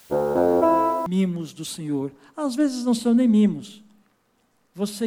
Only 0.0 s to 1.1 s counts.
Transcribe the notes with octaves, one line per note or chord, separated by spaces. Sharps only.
D2
F2
E4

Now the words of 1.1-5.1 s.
mimos do Senhor. Às vezes não são nem mimos, você